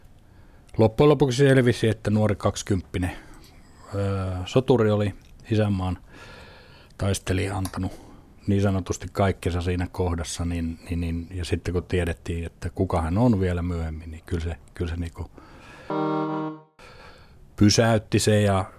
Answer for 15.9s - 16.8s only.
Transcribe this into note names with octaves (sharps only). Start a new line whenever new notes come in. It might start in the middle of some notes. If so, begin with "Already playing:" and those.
Already playing: D#3 G3
G3